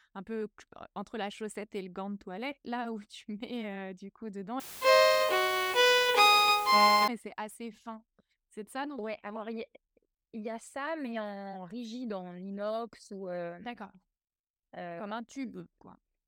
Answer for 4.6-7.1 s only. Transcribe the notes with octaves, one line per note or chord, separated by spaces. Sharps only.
C5 D#5
F#4
B4
G#4 D#6
G#3 C6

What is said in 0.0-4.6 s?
un peu entre la chaussette et le gant de toilette, là où tu mets du coup dedans